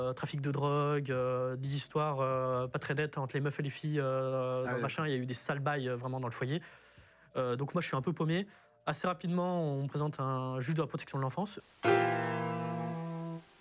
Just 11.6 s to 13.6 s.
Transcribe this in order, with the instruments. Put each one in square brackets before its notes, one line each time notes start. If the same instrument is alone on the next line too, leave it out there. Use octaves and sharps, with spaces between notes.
[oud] A#2 [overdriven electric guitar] E3 [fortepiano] F4 G4